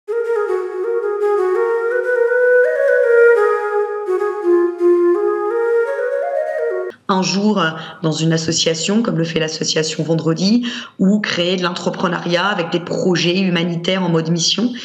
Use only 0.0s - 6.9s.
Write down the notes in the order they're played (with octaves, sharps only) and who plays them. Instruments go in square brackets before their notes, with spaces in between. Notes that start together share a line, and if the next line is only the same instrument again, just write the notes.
[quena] G#4
A#4
A#4
G#4
F#4
F#4
A#4
G#4
G#4
F#4
A#4
B4
B4
A#4
B4
D#5
C#5
B4
B4
A#4
G#4
F#4
G#4
F4
F4
G#4
A#4
C#5
B4
C#5
F5
D#5
D#5
A#4
F#4